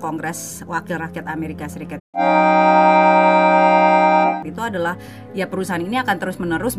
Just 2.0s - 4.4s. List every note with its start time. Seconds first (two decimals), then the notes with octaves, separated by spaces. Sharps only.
2.16 F#3 C#4 D#4 F5 G5